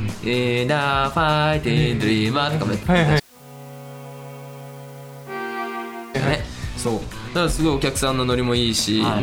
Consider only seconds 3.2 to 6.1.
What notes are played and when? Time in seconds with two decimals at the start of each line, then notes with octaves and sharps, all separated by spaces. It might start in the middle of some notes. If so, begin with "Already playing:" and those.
3.33 C#3 B3
5.28 A#3 F4 G4